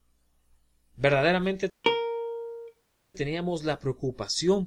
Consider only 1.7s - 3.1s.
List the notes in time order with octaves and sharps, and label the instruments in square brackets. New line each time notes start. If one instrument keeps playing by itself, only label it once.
[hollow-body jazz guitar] A#4